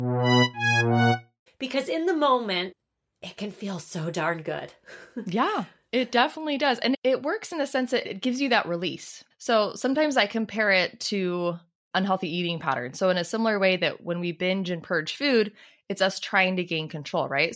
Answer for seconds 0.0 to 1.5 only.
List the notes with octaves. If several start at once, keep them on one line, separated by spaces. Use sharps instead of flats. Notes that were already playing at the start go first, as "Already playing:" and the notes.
Already playing: B2
B5
A#2 G#5
F#5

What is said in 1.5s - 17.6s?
Because in the moment, it can feel so darn good. yeah, it definitely does. And it works in the sense that it gives you that release. So sometimes I compare it to unhealthy eating patterns. So, in a similar way that when we binge and purge food, it's us trying to gain control, right?